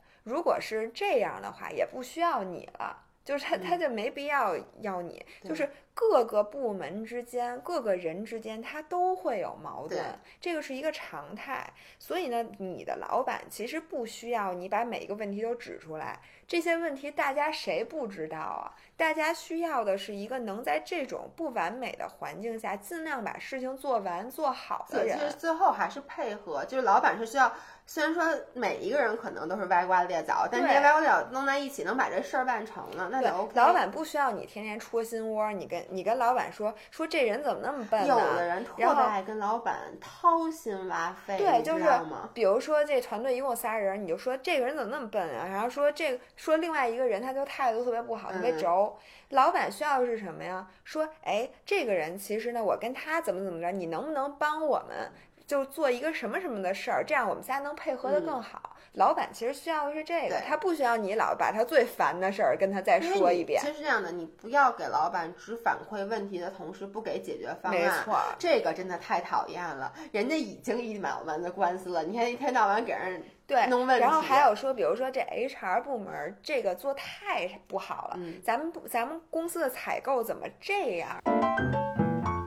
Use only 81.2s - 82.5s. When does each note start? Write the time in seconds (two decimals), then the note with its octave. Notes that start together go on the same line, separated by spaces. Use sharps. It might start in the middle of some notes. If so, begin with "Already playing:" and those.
81.26 A3 A#3 D4 F4 E5 B5
81.42 E5 G5 C6
81.57 E1 C3 G6
81.73 C#5 A5
81.96 A#2 E3
82.22 F2 C#6